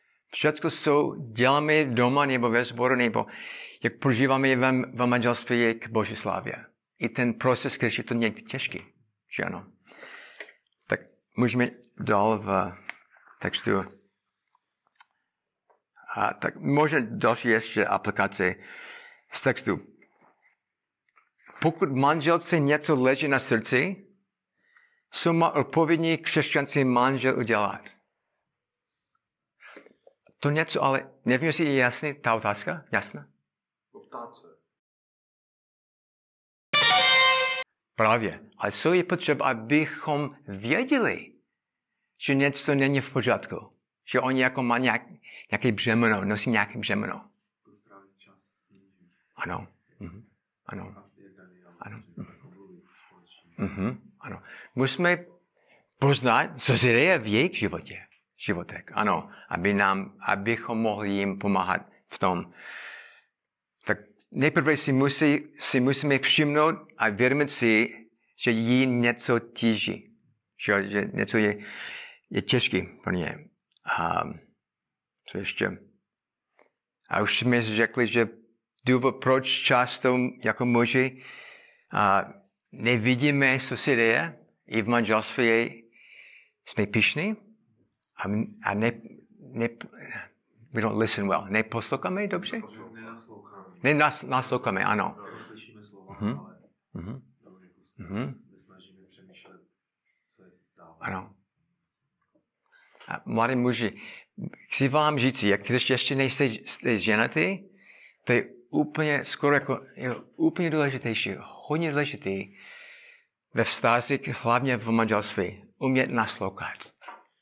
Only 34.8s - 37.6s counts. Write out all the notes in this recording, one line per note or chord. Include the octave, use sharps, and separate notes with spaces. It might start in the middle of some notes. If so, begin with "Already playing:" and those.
D5
A#4
F#5
C5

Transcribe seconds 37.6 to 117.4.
Právě. Ale co je potřeba, abychom věděli, že něco není v pořádku. Že on jako má nějak, nějaké břemeno, nosí nějaké břemeno. Jako Ano. Mhm. Ano. Ano. jako. Mhm. Ano. Musíme poznat, co se děje v jejich životě. Životek. Ano. Aby nám, abychom mohli jim pomáhat v tom. Nejprve si, musí, si musíme všimnout a vědomit si, že jí něco tíží. Že, že něco je, je těžký pro ně. A co ještě? A už jsme řekli, že důvod, proč často jako muži a nevidíme, co se děje, i v manželství jsme pišní a, a ne, ne, we don't listen well. Neposloucháme dobře? Ne, nas, nasloucháme, ano. No, slyšíme slova, Mhm. ale to jako se Mhm. nesnažíme přemýšlet, co je dál. Ano. A mladí muži, chci vám říct, jak když ještě nejste jste ženatý, to je úplně, skoro jako, je úplně důležitější, hodně důležitý ve vztazích, hlavně v manželství, umět naslouchat.